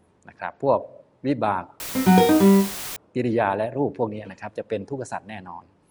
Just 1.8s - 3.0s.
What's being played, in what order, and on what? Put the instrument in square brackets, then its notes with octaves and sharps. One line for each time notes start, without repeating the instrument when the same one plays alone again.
[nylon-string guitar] C4
F#3
A#4
D#4
G3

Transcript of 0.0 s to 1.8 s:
นะครับ พวกวิบาก